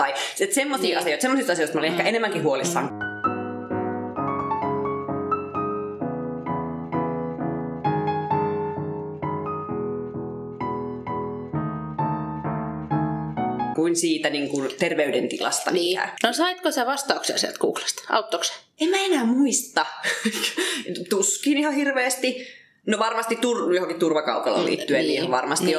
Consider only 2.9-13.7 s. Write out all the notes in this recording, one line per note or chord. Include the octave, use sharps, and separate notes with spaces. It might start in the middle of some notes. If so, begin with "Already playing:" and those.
Already playing: G#2
F#6
G#2 F#3 B3 E6
G#2 F#3 B3
F#2 C#3 G#3 D#4 D#6
C#6
C#6
A5
F#2 C#3 G#3 D#4 B5
C#6
F#2 C#3 G#3 D#4
E6
F#2 C#3 G#3 D#4 D#6
E2 C#3 E3 B3
E2 C#3 E3 B3 B5
E2 C#3 E3 B3 B5
E2 C#3 E3 B3
F#2 D#3 G#3 G#5
G#5
F#2 D#3 G#3 A5
F#2 D#3 G#3
F#2 D#3 G#3 B5
D#6
E2 B2 G#3
E2 B2 G#3
E2 B2 G#3 B5
E2 B2 G#3 B5
D#2 D#3 A3 D#4
D#2 D#3 A3 D#4 A5
D#2 D#3 A3 D#4
D#2 D#3 A3 D#4 G#5
B2 F#3 A3 D#4 F#5
G#5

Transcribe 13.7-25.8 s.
kuin siitä niin kuin terveydentilasta. Niin. Mikä. No saitko sä vastauksia sieltä Googlesta? Auttoiko se? En mä enää muista. Tuskin ihan hirveästi. No varmasti tur- johonkin turvakaukaloon mm, liittyen niin, niin varmasti niin.